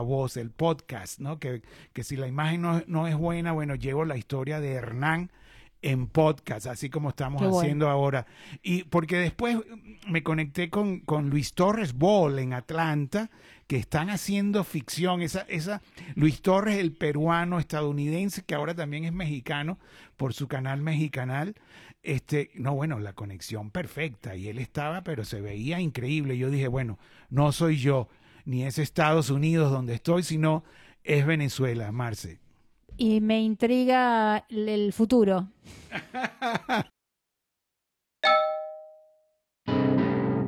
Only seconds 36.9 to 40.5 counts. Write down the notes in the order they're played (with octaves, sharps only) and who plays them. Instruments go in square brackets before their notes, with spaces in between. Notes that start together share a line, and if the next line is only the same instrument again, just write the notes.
[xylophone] D#5 G5 E6
[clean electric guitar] C2 D3 C4 G#4 D#5 B5
C2 A3 C#4 G4 B5